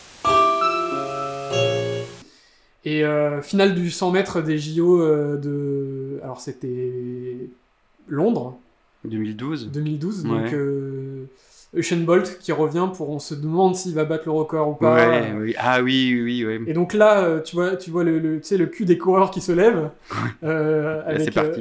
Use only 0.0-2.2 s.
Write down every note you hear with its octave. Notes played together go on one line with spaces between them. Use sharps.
F1 E4 G4 D6
F3 E6
C#3
A#1 C#5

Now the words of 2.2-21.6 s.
Et finale du 100 mètres des JO de. Alors, c'était. Londres, 2012. 2012. Ouais. Donc. Usain Bolt qui revient pour on se demande s'il va battre le record ou pas. Ouais, oui. Ah oui, oui, oui. Et donc là, euh, tu vois, tu vois le, le, tu sais, le cul des coureurs qui se lève euh, avec, c'est parti.